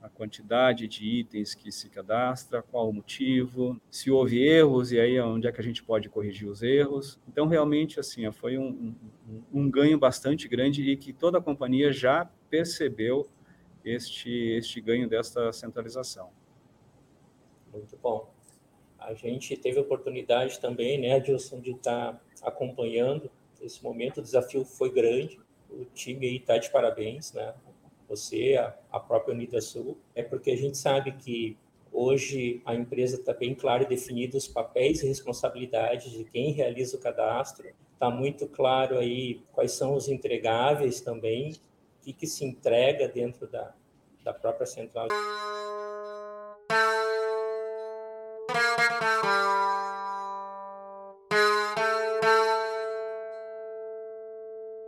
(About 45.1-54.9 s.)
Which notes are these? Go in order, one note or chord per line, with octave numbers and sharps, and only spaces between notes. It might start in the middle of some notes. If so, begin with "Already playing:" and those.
Already playing: G#3
A3
B3
A#3
A#3
A#3
A3
G3
G#3
A3
A3